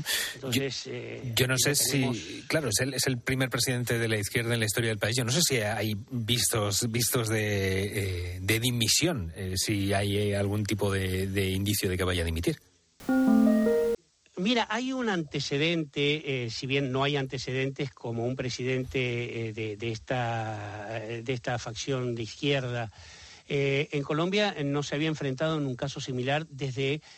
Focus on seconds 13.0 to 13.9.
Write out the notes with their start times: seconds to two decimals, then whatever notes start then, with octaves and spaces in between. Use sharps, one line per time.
13.09 C4
13.27 A3
13.46 D#5
13.66 A#4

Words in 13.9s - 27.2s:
Mira, hay un antecedente, eh, si bien no hay antecedentes como un presidente eh, de, de esta, de esta facción de izquierda. eh, en Colombia eh, no se había enfrentado en un caso similar desde